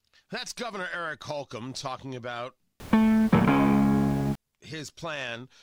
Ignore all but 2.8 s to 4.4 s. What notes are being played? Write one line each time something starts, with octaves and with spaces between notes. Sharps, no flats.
A3
D#2 A#2 F#3 A3
C#2 G#3 C#4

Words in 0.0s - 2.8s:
That's Governor Eric Holcomb talking about